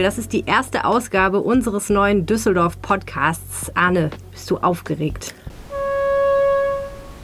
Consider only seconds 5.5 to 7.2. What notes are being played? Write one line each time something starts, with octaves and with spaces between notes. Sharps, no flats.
C#5